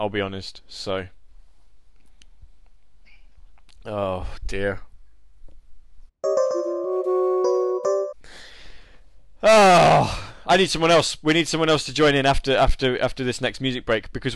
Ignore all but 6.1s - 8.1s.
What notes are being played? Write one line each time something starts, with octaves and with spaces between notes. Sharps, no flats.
G4 C#5 D#5
C5 D5
F4 C5 D5
F4
F#4
F#4
B4 C#5
G4 C5 D5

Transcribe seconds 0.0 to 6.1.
I'll be honest. So, oh dear.